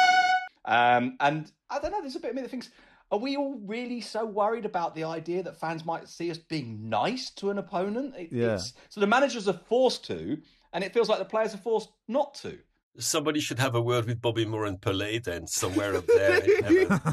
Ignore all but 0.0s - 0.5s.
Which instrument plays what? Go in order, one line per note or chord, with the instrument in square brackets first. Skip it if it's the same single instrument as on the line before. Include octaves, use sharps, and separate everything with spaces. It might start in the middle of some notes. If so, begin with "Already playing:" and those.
Already playing: [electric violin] F#5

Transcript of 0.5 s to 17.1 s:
Um, and I don't know, there's a bit of me that thinks, are we all really so worried about the idea that fans might see us being nice to an opponent? It, yeah. so the managers are forced to, and it feels like the players are forced not to. Somebody should have a word with Bobby Moore and Pelé then, somewhere up there heaven,